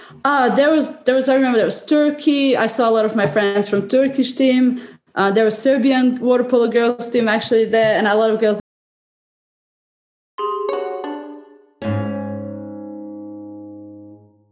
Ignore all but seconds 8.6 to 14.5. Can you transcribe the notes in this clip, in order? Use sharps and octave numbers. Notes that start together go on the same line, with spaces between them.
G4 G#4 C6
F#4 C#5
D4
G#2 C#4